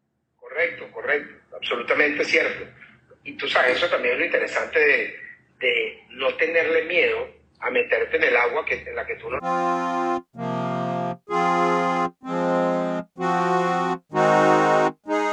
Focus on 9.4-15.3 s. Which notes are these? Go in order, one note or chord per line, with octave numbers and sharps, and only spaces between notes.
F3 C4 F4
C3 F3 A#3
F3 C4 F4 G#4
F3 G#3 C4
F3 C4 F#4
D#3 G#3 C4 D#4 F#4
G#3 D#4 G#4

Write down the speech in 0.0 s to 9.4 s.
Correcto, absolutamente cierto. Y tú sabes, eso también es lo interesante de, de no tenerle miedo a meterte en el agua que, en la que tú no